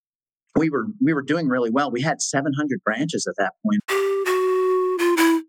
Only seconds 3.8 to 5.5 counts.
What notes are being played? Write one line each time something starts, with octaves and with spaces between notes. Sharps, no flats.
G4
F#4
F4
E4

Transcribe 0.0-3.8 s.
we were we were doing really well. We had 700 branches at that point.